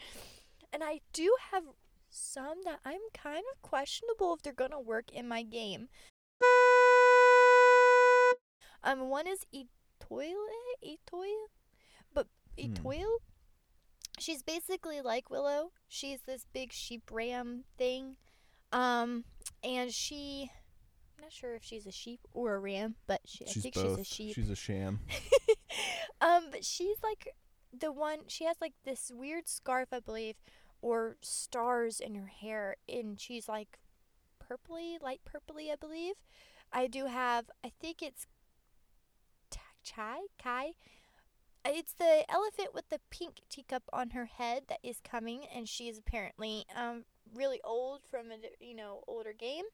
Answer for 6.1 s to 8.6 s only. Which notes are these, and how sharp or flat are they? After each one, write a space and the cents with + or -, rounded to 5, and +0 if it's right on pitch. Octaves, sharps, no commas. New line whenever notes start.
B4 +5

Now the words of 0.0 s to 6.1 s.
and I do have some that I'm kind of questionable if they're going to work in my game.